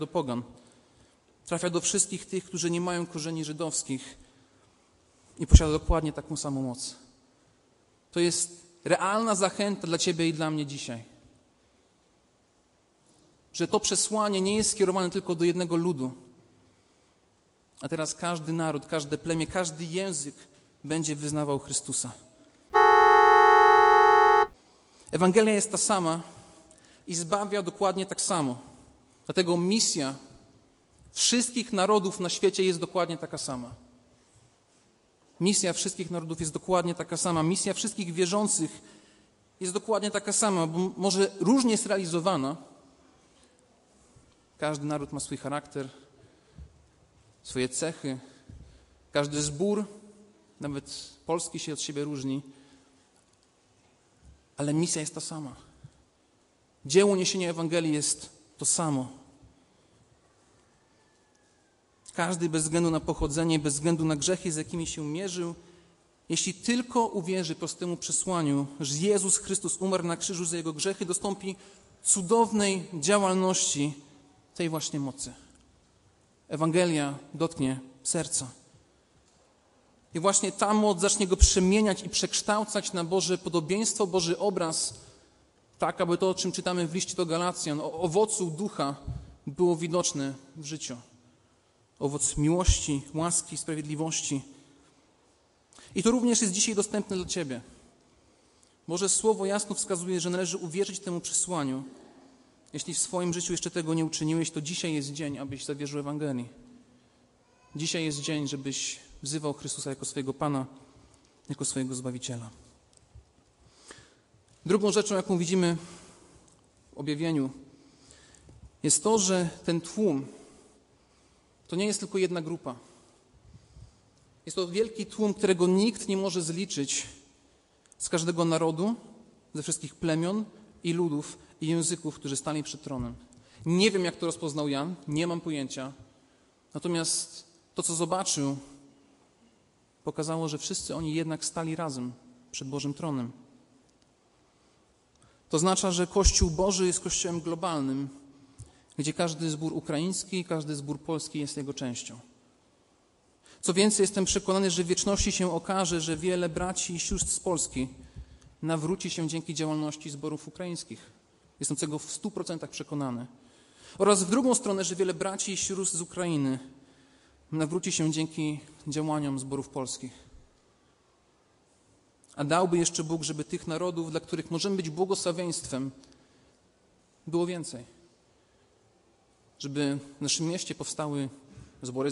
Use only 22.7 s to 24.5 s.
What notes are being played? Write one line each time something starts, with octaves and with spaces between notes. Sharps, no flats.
F#4 G#4 A4